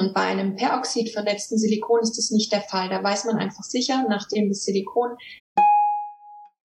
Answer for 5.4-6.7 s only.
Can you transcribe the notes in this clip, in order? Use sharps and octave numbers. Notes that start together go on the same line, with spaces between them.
G#5